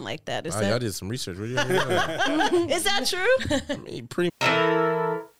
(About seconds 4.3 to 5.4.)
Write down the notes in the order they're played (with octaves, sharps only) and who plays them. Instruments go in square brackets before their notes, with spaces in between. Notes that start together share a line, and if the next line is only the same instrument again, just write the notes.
[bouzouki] E3 E4 A4 A#4